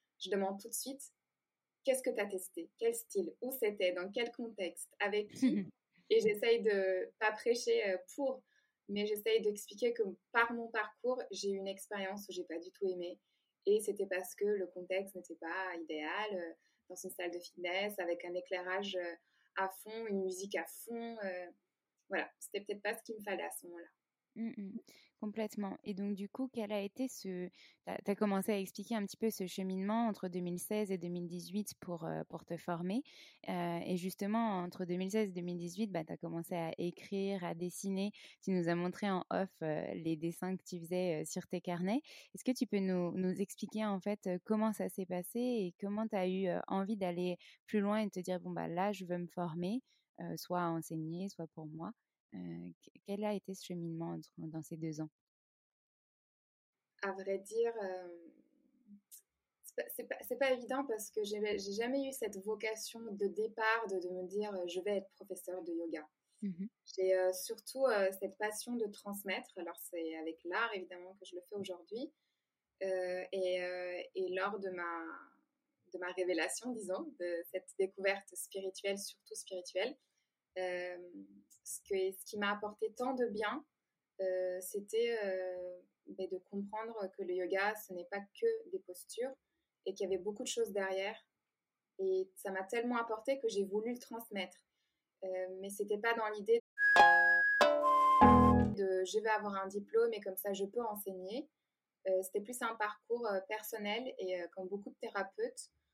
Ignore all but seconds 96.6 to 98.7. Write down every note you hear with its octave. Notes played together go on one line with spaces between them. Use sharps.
G#6
F3 G#5
D3 E4
C6
E1 B3 G#5